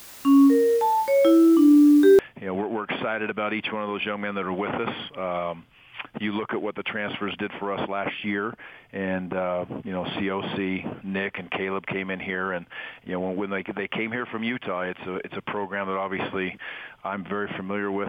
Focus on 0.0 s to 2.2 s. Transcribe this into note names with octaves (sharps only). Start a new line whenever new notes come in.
C#4
A#4
A5
C#5
E4
D4
G4